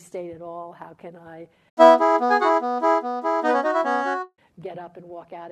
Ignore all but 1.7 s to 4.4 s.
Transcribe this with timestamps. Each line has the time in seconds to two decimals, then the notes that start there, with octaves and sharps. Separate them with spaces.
1.79 B3 E4 E5
1.99 E4 G#4
2.20 B3
2.30 G#4 G#5
2.41 F#4 G#4 F#5
2.44 E4
2.62 B3
2.81 E4 G#4
3.03 B3
3.23 E4 G#4
3.43 B3 D#4 D#5
3.48 B4
3.54 C#4 C#5
3.64 D#4 F#4 D#5
3.74 E4 E5
3.84 B3 C#4 C#5
4.05 F#4